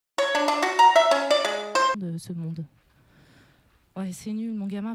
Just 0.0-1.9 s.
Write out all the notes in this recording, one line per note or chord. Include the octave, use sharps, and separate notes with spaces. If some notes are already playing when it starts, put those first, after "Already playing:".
C#5
D4
D4
F#4
A#5
E5
C#4
D5
G#3
C5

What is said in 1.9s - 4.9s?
de ce monde. Ouais, c'est nul, mon gamin